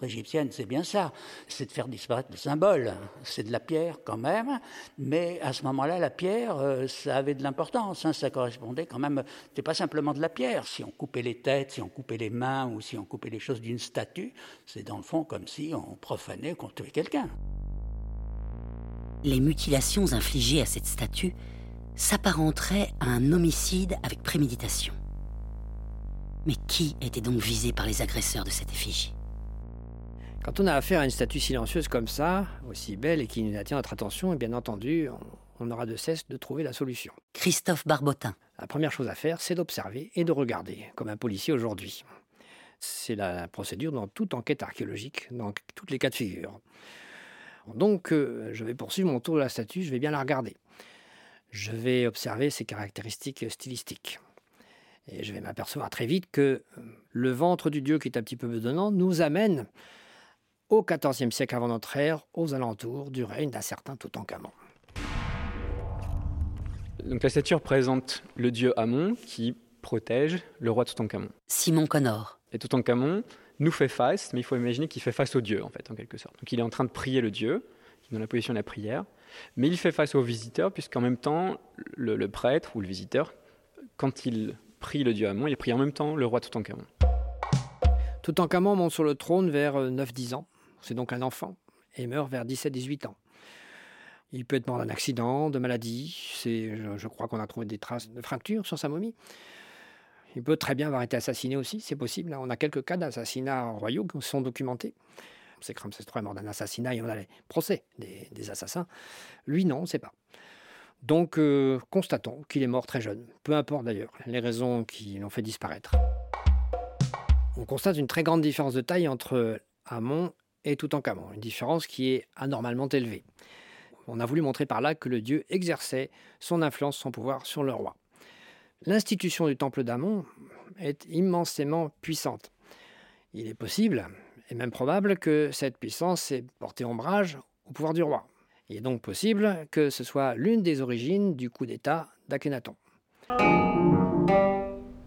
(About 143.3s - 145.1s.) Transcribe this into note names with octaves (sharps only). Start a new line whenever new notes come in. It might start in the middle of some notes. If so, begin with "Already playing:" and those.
Already playing: B3
D3 F3 G#3
F#2
D3 F3
F#2
D3 F3
G3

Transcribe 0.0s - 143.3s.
égyptienne, c'est bien ça, c'est de faire disparaître le symbole. C'est de la pierre quand même, mais à ce moment-là, la pierre, euh, ça avait de l'importance, hein, ça correspondait quand même, c'est pas simplement de la pierre. Si on coupait les têtes, si on coupait les mains ou si on coupait les choses d'une statue, c'est dans le fond comme si on profanait, qu'on tuait quelqu'un. Les mutilations infligées à cette statue s'apparenteraient à un homicide avec préméditation. Mais qui était donc visé par les agresseurs de cette effigie? Quand on a affaire à une statue silencieuse comme ça, aussi belle et qui nous attire notre attention, et bien entendu, on n'aura de cesse de trouver la solution. Christophe Barbotin. La première chose à faire, c'est d'observer et de regarder, comme un policier aujourd'hui. C'est la procédure dans toute enquête archéologique, dans toutes les cas de figure. Donc, euh, je vais poursuivre mon tour de la statue, je vais bien la regarder. Je vais observer ses caractéristiques stylistiques. Et je vais m'apercevoir très vite que euh, le ventre du dieu qui est un petit peu bedonnant nous amène au XIVe siècle avant notre ère, aux alentours du règne d'un certain Toutankhamon. Donc la statue représente le dieu Amon qui protège le roi Toutankhamon. Simon Connor. Et Toutankhamon nous fait face, mais il faut imaginer qu'il fait face au dieu en fait, en quelque sorte. Donc il est en train de prier le dieu, dans la position de la prière, mais il fait face au visiteur, puisqu'en même temps, le, le prêtre ou le visiteur, quand il prie le dieu Amon, il prie en même temps le roi Toutankhamon. Toutankhamon monte sur le trône vers 9-10 euh, ans. C'est donc un enfant et meurt vers 17-18 ans. Il peut être mort d'un accident, de maladie. C'est, je, crois qu'on a trouvé des traces de fractures sur sa momie. Il peut très bien avoir été assassiné aussi, c'est possible. On a quelques cas d'assassinats royaux qui sont documentés. C'est Ramsès III est mort d'un assassinat et on a les procès des, assassins. Lui, non, on ne sait pas. Donc euh, constatons qu'il est mort très jeune, peu importe d'ailleurs les raisons qui l'ont fait disparaître. On constate une très grande différence de taille entre Amon et Toutankhamon, une différence qui est anormalement élevée. On a voulu montrer par là que le dieu exerçait son influence, son pouvoir sur le roi. L'institution du temple d'Amon est immensément puissante. Il est possible, et même probable, que cette puissance ait porté ombrage au pouvoir du roi. Il est donc possible que ce soit l'une des origines du coup d'État d'Akhenaton.